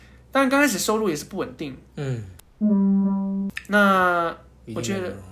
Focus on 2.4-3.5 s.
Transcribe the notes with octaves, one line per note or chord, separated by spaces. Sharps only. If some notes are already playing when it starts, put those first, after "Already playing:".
G#3
G3
G3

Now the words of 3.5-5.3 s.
那我觉得。